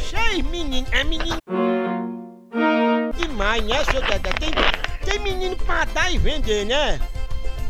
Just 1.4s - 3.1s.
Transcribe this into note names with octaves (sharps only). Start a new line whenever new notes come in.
F#3 A#3 F4
A#3 D#4 A#4